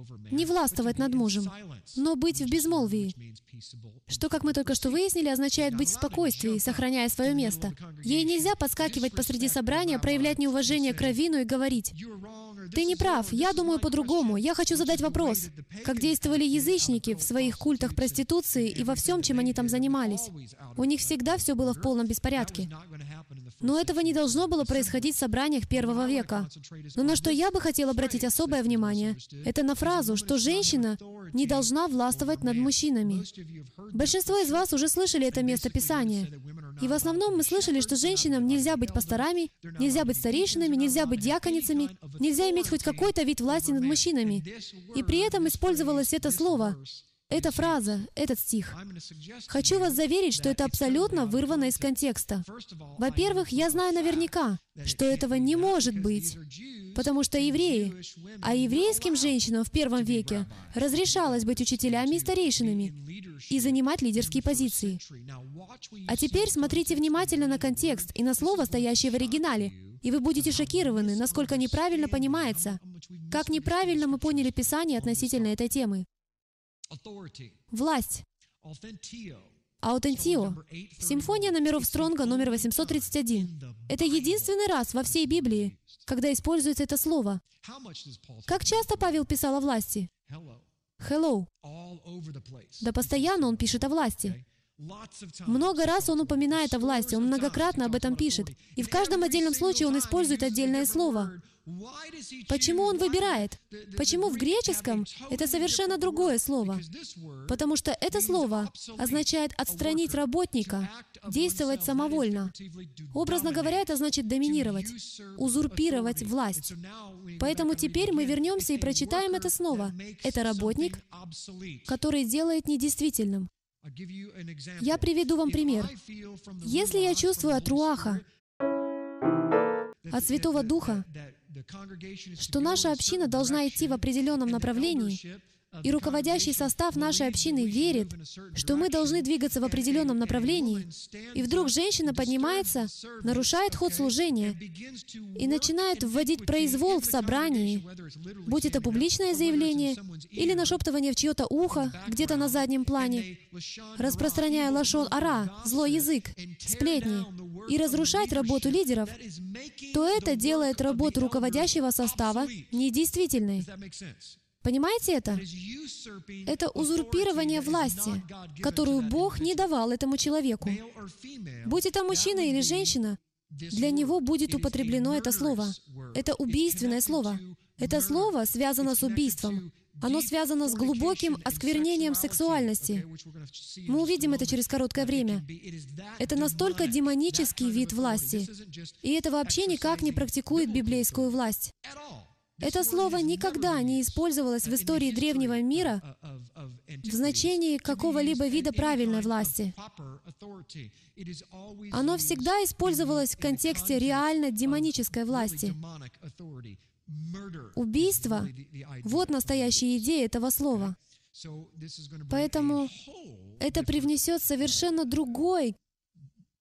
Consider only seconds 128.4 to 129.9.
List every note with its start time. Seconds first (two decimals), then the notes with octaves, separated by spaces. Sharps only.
128.60 C#4 E4
129.22 C3 D#3 E3
129.51 A#3 A4 B4 D5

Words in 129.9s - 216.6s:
от Святого Духа, что наша община должна идти в определенном направлении, и руководящий состав нашей общины верит, что мы должны двигаться в определенном направлении, и вдруг женщина поднимается, нарушает ход служения и начинает вводить произвол в собрании, будь это публичное заявление или нашептывание в чье-то ухо, где-то на заднем плане, распространяя лашон ара, злой язык, сплетни, и разрушать работу лидеров, то это делает работу руководящего состава недействительной. Понимаете это? Это узурпирование власти, которую Бог не давал этому человеку. Будь это мужчина или женщина, для него будет употреблено это слово. Это убийственное слово. Это слово связано с убийством. Оно связано с глубоким осквернением сексуальности. Мы увидим это через короткое время. Это настолько демонический вид власти. И это вообще никак не практикует библейскую власть. Это слово никогда не использовалось в истории древнего мира в значении какого-либо вида правильной власти. Оно всегда использовалось в контексте реально демонической власти. Убийство— вот настоящая идея этого слова. Поэтому это привнесет совершенно другой